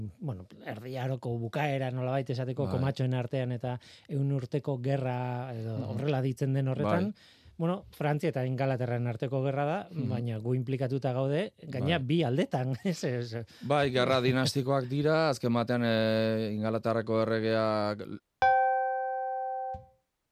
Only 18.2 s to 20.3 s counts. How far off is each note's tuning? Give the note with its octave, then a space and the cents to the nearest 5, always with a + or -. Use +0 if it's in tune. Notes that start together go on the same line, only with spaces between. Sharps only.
C5 +0 G5 -20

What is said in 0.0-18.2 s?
bueno, erdi aroko bukaera nolabait esateko Bai. komatxoen artean eta eun urteko gerra edo horrela ditzen den horretan, Bai. Bueno, Frantzia eta Ingalaterran arteko gerra da, baina gu implikatuta gaude, gaina Bai. bi aldetan, ez, ez, Bai, gerra dinastikoak dira, azken batean e, ingalaterrako erregeak